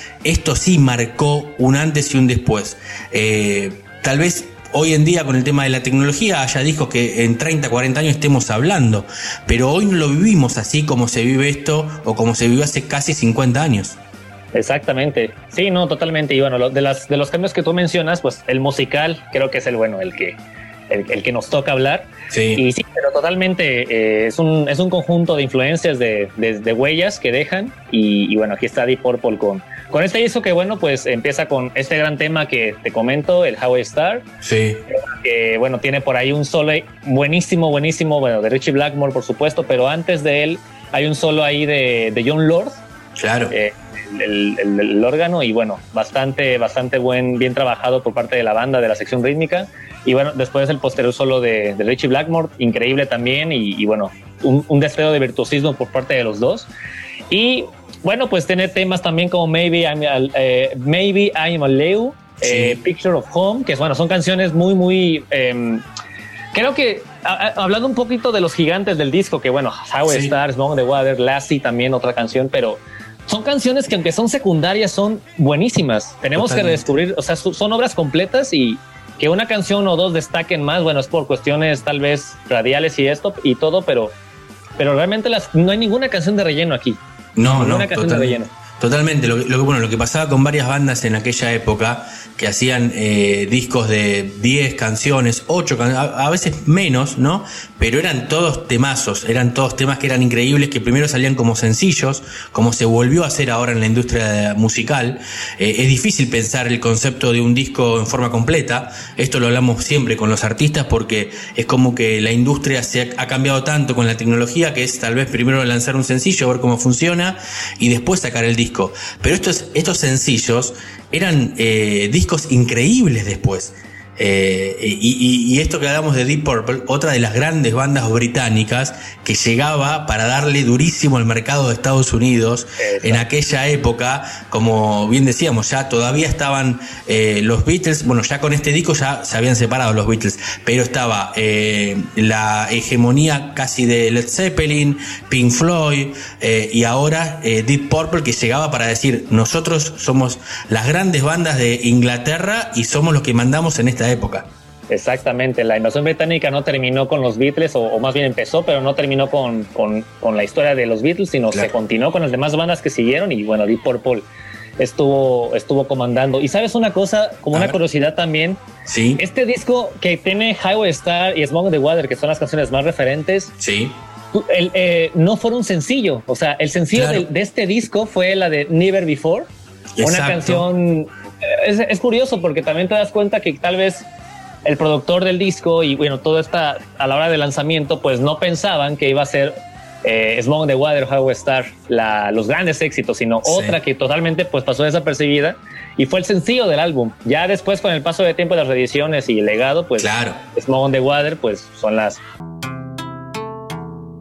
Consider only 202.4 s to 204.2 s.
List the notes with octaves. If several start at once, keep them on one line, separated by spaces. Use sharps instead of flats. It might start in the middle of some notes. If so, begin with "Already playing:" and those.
Already playing: E2
C3
E4
A3
E2